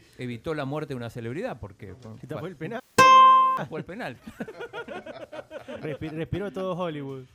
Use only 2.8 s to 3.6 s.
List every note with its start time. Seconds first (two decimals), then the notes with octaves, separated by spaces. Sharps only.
2.98 C5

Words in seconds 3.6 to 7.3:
tapó el penal. Respi- respiró todo Hollywood.